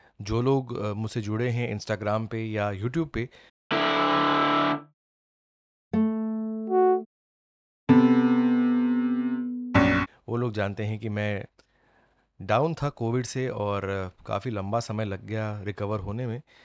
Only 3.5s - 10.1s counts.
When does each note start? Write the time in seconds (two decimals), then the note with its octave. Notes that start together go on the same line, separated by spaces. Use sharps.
3.72 D3 E4
5.93 A3
6.70 F#4
7.89 C3 B3 A4 A5
9.74 A#1 F#2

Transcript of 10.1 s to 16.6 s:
वो लोग जानते हैं कि मैं डाउन था कोविड से और काफ़ी लंबा समय लग गया रिकवर होने में,